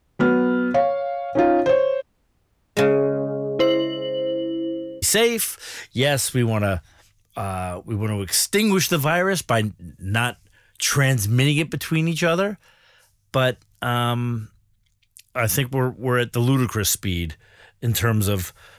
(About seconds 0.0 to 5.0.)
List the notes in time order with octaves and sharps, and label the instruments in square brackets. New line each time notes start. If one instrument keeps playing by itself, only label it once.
[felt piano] F#3 B3 F6
C#5 F5
C#4 D#4 F4
C5 C#5
[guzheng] C#3 G#3
[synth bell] E4 C5 F#7